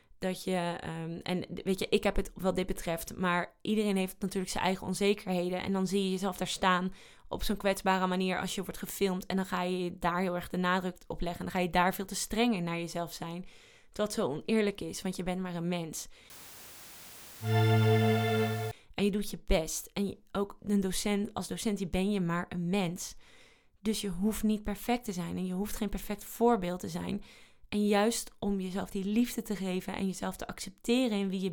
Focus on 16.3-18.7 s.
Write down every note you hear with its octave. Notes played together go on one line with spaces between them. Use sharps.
A2 A4 F5 A6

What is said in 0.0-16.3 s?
dat je. Um, en weet je, ik heb het wat dit betreft, maar iedereen heeft natuurlijk zijn eigen onzekerheden. En dan zie je jezelf daar staan op zo'n kwetsbare manier als je wordt gefilmd. En dan ga je daar heel erg de nadruk op leggen. En dan ga je daar veel te streng in naar jezelf zijn. Wat zo oneerlijk is, want je bent maar een mens.